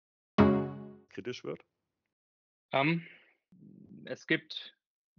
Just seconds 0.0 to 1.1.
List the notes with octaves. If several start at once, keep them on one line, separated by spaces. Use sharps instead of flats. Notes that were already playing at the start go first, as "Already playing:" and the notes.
F#2 C#3 G#3 F#4